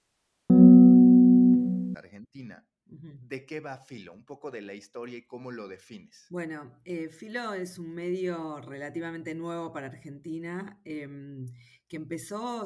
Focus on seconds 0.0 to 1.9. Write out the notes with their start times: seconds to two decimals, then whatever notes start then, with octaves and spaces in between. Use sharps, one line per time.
0.50 F#3 B3